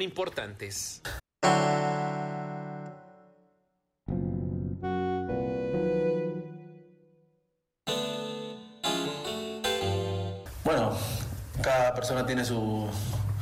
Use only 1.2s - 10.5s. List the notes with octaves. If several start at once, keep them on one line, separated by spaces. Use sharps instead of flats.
D3 F#3 C4 E4 G5 C#6
F#1 B2 F3
F#2 F#4
C2 A#2 B4
D#3 F3 F#3
D3 A3 B3 D4
F3 G#3 C#4 E4 F4
D3
A3 F#4
G4 A4 B4 C5 F5
G2 F3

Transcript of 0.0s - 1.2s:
importantes.